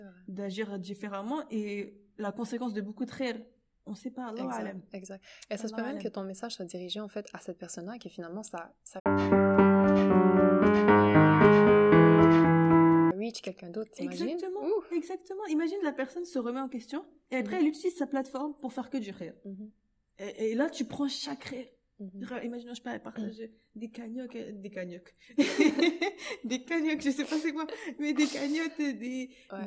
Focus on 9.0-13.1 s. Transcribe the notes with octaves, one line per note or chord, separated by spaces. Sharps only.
G2
G3
G3
D4
F#3
D4
G#3
G#2
D#3
G#3
G#3
E3
E4
E3
E4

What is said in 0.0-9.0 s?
d'agir différemment et la conséquence de beaucoup de réels. On sait pas. Allah Exact, alam. exact. Et ça se peut même alam. que ton message soit dirigé en fait à cette personne-là et que finalement ça, ça